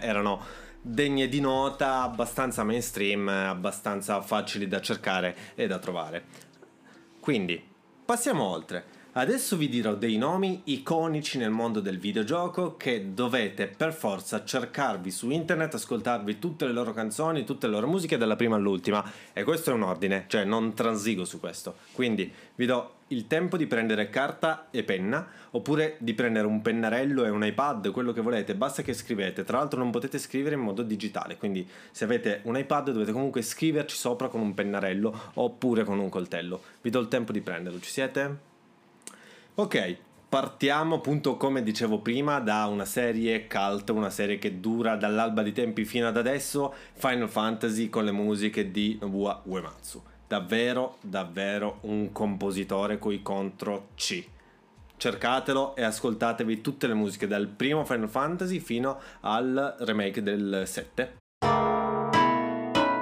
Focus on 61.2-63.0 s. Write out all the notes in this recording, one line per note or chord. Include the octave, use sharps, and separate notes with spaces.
C#2 A3 A#3 D5
B2 A3 B3 E4
C#4 D#4 B4 E5 B5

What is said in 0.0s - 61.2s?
erano degne di nota, abbastanza mainstream, abbastanza facili da cercare e da trovare. Quindi, passiamo oltre. Adesso vi dirò dei nomi iconici nel mondo del videogioco che dovete per forza cercarvi su internet, ascoltarvi tutte le loro canzoni, tutte le loro musiche dalla prima all'ultima e questo è un ordine, cioè non transigo su questo. Quindi vi do il tempo di prendere carta e penna oppure di prendere un pennarello e un iPad, quello che volete, basta che scrivete. Tra l'altro non potete scrivere in modo digitale, quindi se avete un iPad dovete comunque scriverci sopra con un pennarello oppure con un coltello. Vi do il tempo di prenderlo, ci siete? Ok, partiamo appunto come dicevo prima da una serie cult, una serie che dura dall'alba di tempi fino ad adesso, Final Fantasy con le musiche di Nobuo Uematsu. Davvero, davvero un compositore coi contro C. Cercatelo e ascoltatevi tutte le musiche dal primo Final Fantasy fino al remake del 7